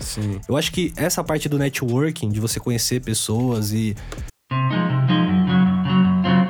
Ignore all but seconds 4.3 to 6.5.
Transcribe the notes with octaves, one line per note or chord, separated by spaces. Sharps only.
C3
F3 G#3 D#4
C3
F3 G#3 D#4
F#2
C#3 F#3
F#2
C#3 F#3
F#2
C#3 F#3 C4 F4